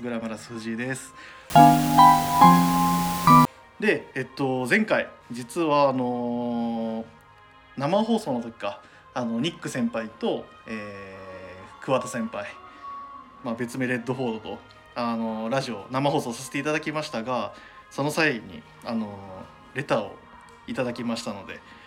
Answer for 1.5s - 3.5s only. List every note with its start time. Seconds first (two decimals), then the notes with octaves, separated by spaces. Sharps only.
1.55 D#3 B3 D4 F5 G#5
1.98 G5 B5
2.41 F3 C4 G#5 C6
3.27 D#3 B3 B5 D6